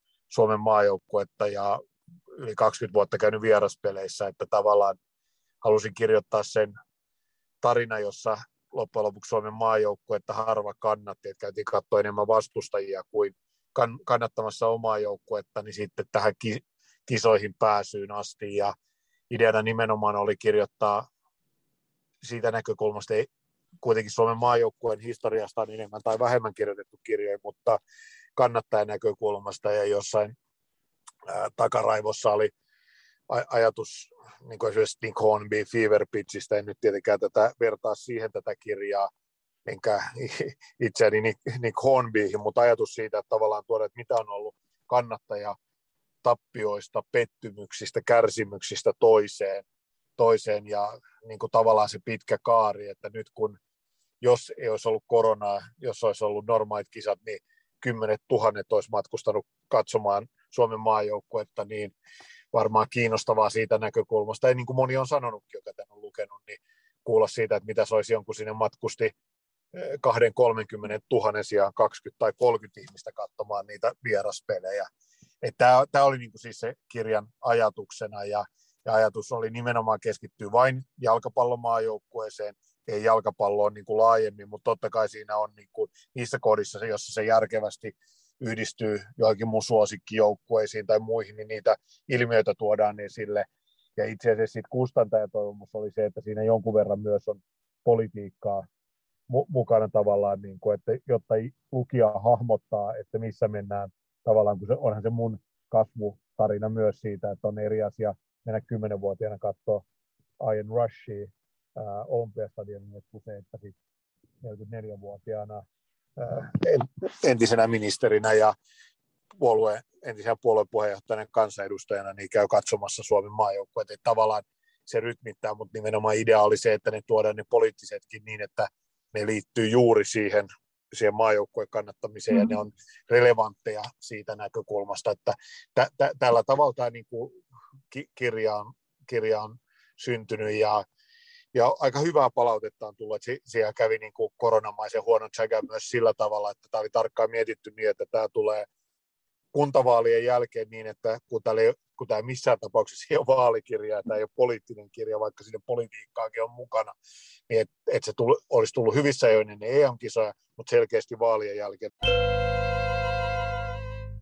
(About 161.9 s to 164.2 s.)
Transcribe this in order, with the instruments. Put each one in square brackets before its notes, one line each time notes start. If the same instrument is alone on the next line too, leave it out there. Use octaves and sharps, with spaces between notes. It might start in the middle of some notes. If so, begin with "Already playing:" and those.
[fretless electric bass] G#1 [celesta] B4 E7 G7 [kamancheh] C5 B5 [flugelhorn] F5